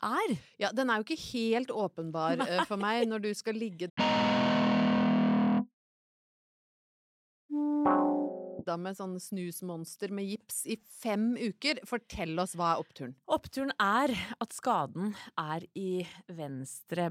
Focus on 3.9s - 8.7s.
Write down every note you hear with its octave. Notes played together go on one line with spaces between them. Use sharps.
G#3 B3 D#5 A#5
D4
F#3 G#3 C4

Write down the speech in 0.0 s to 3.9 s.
er? Ja, den er jo ikke helt åpenbar Nei. for meg når du skal ligge